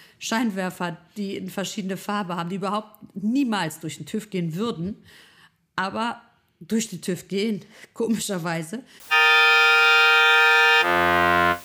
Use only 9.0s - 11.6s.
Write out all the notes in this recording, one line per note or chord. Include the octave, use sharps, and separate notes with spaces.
A#4 G5 D#6 F6 A6
F2 F3